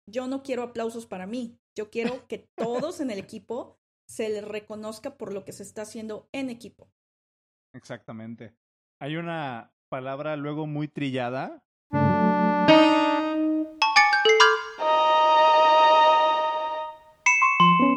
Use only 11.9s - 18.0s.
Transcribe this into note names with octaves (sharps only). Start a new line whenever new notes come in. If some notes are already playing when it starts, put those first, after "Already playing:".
G2 C#3 A3 D4
F#3 A3
D#4 D#5
A5 C#6
G#5 D6 A6 C#7
G6
A4 C7
B5 C6 D6 F6 G6 G#6
D#5 A#5
B5 C7 C#7 E7
C6 C#6
F3 C6
B3 C#4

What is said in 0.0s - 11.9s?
Yo no quiero aplausos para mí, yo quiero que todos en el equipo se les reconozca por lo que se está haciendo en equipo. Exactamente. Hay una palabra luego muy trillada